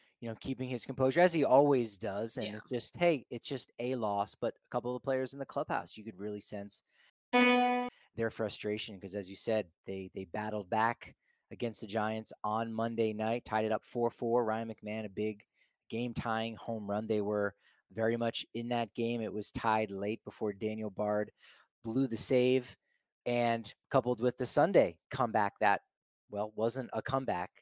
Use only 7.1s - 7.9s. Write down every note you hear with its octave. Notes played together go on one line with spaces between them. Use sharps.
B3